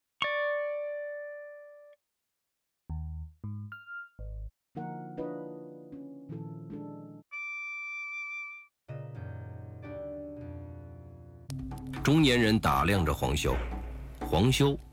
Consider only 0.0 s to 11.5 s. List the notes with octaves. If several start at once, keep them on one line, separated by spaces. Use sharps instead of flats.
D5 C#6
D#2
G#2
F6
G#1
D3 F3 A#3 D#4 A#4 F#5
D4 E4 F4 B4 C#5 D#5
C#4
A#2 D#3 F3 E4 A4
G#3 D4 A4
D6
A#2 C#3 B4 D#5 E7
D#1 F#2 G6
D2 D4 F#4 G4 A4 D5
F2 B2